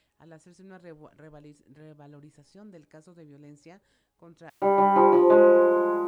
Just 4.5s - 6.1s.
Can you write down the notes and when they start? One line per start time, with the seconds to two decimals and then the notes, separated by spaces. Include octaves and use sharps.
4.62 G3
4.78 G3
4.96 F3
5.12 F3
5.30 G#3